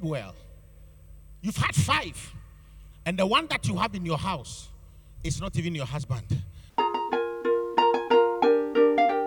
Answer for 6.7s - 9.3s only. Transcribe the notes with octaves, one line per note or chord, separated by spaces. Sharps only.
F4 G#4 A#5
A#5
F4 A#4 G#5
F4 A#4
F4 A#4 A#5
G#5
F4 A#4 A#5
D4 G4 A#4 G#5
D4 G4 A#4
F5
D4 G4 A#4 G5